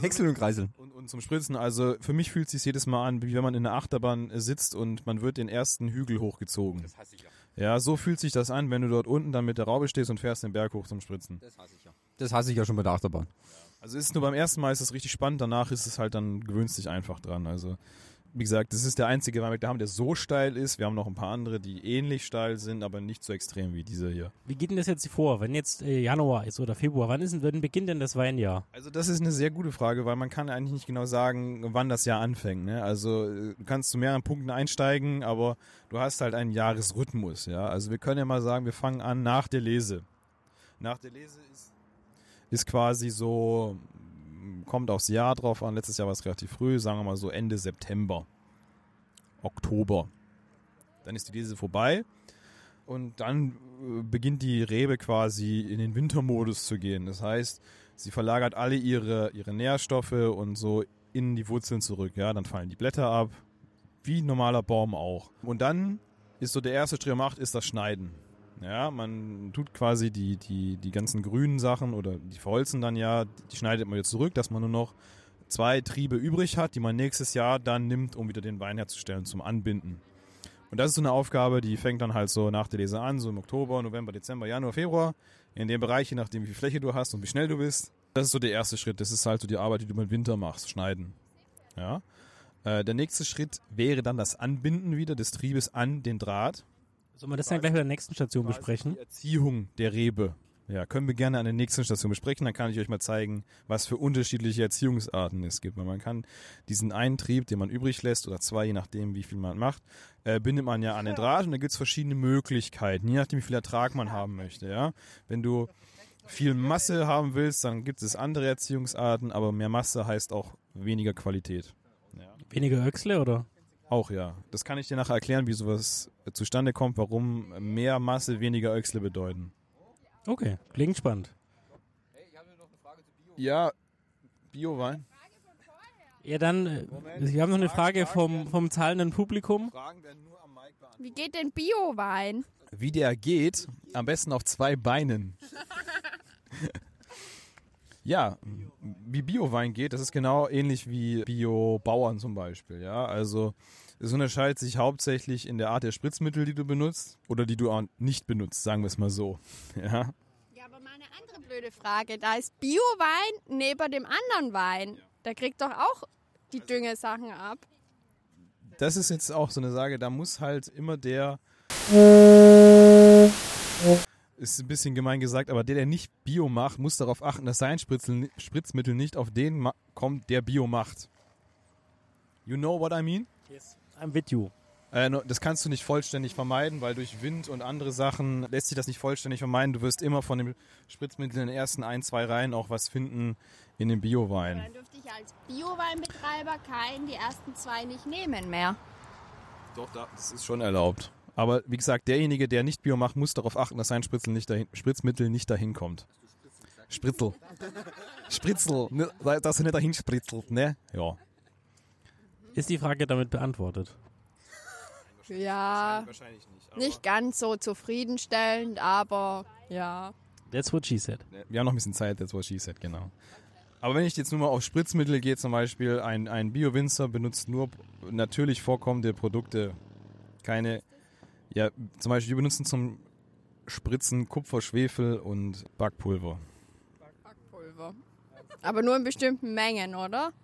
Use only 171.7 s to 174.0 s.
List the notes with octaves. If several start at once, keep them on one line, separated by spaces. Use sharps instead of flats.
G#3
F3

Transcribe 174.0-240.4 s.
ist ein bisschen gemein gesagt, aber der, der nicht Bio macht, muss darauf achten, dass sein Spritzel, Spritzmittel nicht auf den kommt, der Bio macht. You know what I mean? Yes. I'm with you. Äh, das kannst du nicht vollständig vermeiden, weil durch Wind und andere Sachen lässt sich das nicht vollständig vermeiden. Du wirst immer von dem Spritzmittel in den ersten ein, zwei Reihen auch was finden in dem Biowein. Dann dürfte ich als Bioweinbetreiber keinen die ersten zwei nicht nehmen mehr. Doch, das ist schon erlaubt. Aber wie gesagt, derjenige, der nicht Bio macht, muss darauf achten, dass sein Spritzel nicht dahin, Spritzmittel nicht dahin kommt. Spritzel. Spritzel. Ne, Dass er nicht dahin spritzelt, ne? Ja. Ist die Frage damit beantwortet? Ja, Wahrscheinlich nicht. nicht ganz so zufriedenstellend, aber ja. That's what she said. Wir haben noch ein bisschen Zeit, that's what she said, genau. Aber wenn ich jetzt nur mal auf Spritzmittel gehe, zum Beispiel, ein, ein Bio-Winzer benutzt nur natürlich vorkommende Produkte. Keine, ja, zum Beispiel, wir benutzen zum Spritzen Kupfer, Schwefel und Backpulver. Backpulver. Aber nur in bestimmten Mengen, oder?